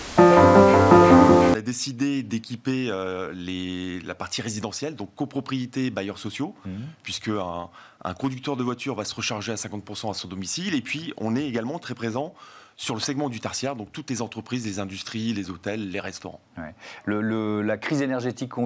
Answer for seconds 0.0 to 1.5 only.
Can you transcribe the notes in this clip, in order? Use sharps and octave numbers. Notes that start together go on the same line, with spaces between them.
F3 D5
C5
G2
C4
G3 C5
A4
G2
G4
F3 A4
C5
F2 C4
D4
F3 C4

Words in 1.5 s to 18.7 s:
a décidé d'équiper la partie résidentielle, donc copropriété, bailleurs sociaux, mmh. puisque un, un conducteur de voiture va se recharger à 50% à son domicile. Et puis, on est également très présent sur le segment du tertiaire, donc toutes les entreprises, les industries, les hôtels, les restaurants. Le, la crise énergétique qu'on